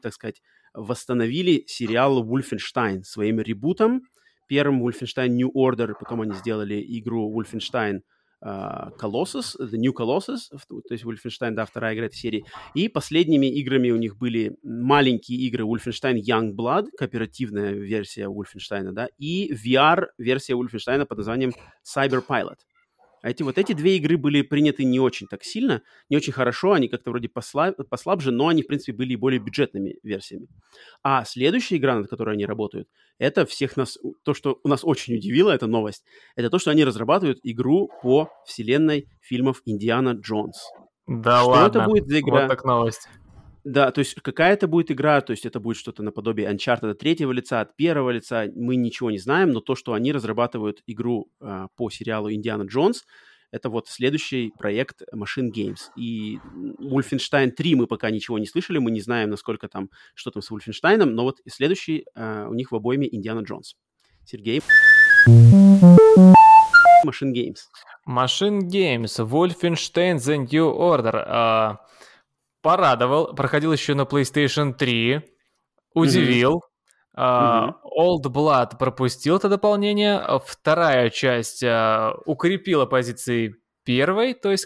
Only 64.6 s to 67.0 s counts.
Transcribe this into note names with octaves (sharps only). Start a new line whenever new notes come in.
A6
A6
G#6
A#2
G3
F3
A4
F#3
A5
F6
F5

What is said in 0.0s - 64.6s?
так сказать, восстановили сериал Wolfenstein своим ребутом, первым Wolfenstein New Order, потом они сделали игру Wolfenstein uh, Colossus, The New Colossus, то есть Wolfenstein, да, вторая игра этой серии. И последними играми у них были маленькие игры Wolfenstein Young Blood, кооперативная версия Wolfenstein, да, и VR-версия Wolfenstein под названием Cyber Pilot. А эти вот эти две игры были приняты не очень так сильно, не очень хорошо, они как-то вроде посла, послабже, но они, в принципе, были более бюджетными версиями. А следующая игра, над которой они работают, это всех нас, то, что нас очень удивило, эта новость, это то, что они разрабатывают игру по вселенной фильмов Индиана Джонс. Да что ладно, это будет за игра? вот так новость. Да, то есть какая это будет игра, то есть это будет что-то наподобие Uncharted от третьего лица, от первого лица, мы ничего не знаем, но то, что они разрабатывают игру э, по сериалу Индиана Джонс, это вот следующий проект Machine Games. И Wolfenstein 3 мы пока ничего не слышали, мы не знаем, насколько там, что там с Wolfenstein, но вот следующий э, у них в обойме Индиана Джонс. Сергей,